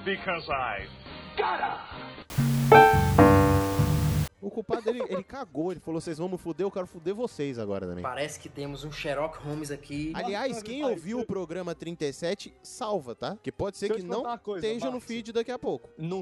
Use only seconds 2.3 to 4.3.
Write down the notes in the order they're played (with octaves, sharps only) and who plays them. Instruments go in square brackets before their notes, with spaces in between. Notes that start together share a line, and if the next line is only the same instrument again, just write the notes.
[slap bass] C#3 A#3
[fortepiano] A4 G5
[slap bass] C#2 F#2 A2
[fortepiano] G2
[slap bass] G1 D#2 A2